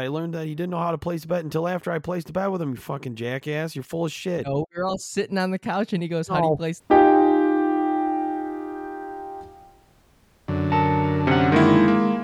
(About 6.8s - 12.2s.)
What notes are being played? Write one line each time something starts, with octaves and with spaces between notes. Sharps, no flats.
D#4 F4 G4 G5 G#5
F#2 D3
A#4 A5
C3 C#4 F#5
D#3 G#3 A#3 E4
A#3